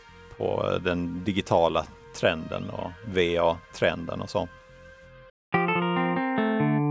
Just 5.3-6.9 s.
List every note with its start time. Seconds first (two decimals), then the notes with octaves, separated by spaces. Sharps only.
5.54 F3 G4
5.68 A4
5.75 F3
5.82 A#4
5.96 C4
6.16 C4
6.38 A3
6.60 D3